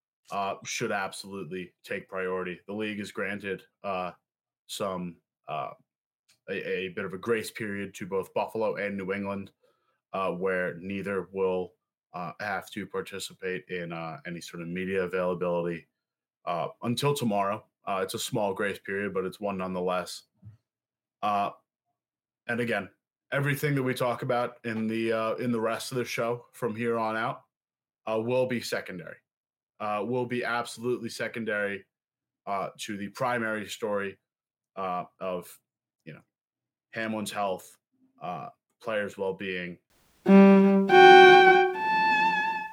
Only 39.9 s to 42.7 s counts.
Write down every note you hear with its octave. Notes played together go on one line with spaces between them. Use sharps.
G3
F#4 G5
A5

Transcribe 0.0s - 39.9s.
uh, should absolutely take priority. The league has granted uh, some uh, a, a, bit of a grace period to both Buffalo and New England, uh, where neither will uh, have to participate in uh, any sort of media availability until tomorrow. it's a small grace period, but it's one nonetheless. and again, everything that we talk about in the uh, in the rest of the show from here on out uh, will be secondary. Uh, will be absolutely secondary uh, to the primary story uh, of Hamlin's health, uh, players' well being,